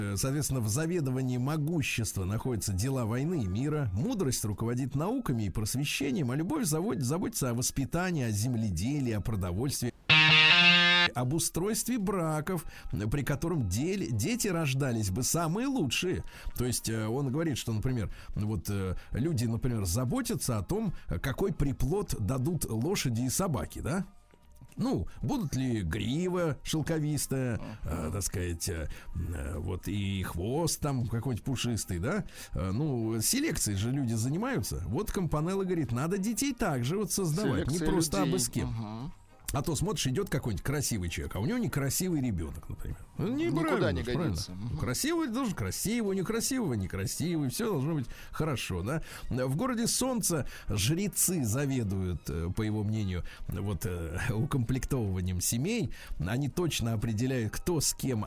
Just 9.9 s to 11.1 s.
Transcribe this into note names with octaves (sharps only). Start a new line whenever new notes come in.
D#3
D#3
F3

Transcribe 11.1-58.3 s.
об устройстве браков, при котором деле- дети рождались бы самые лучшие. То есть э, он говорит, что, например, вот э, люди, например, заботятся о том, какой приплод дадут лошади и собаки, да? Ну, будут ли грива шелковистая, э, так сказать, э, э, вот и хвост там какой-нибудь пушистый, да? Э, ну, селекцией же люди занимаются. Вот Компанелла говорит, надо детей также вот создавать, не Селекция просто людей. абы с кем. Мгм. А то смотришь, идет какой-нибудь красивый человек, а у него некрасивый ребенок, например. Ну, Никуда не же, правильно. годится. Мгм. Красивый должен красивый, некрасивого некрасивый, все должно быть хорошо, да. В городе Солнца жрецы заведуют, э, по его мнению, вот э, укомплектовыванием семей. Они точно определяют, кто с кем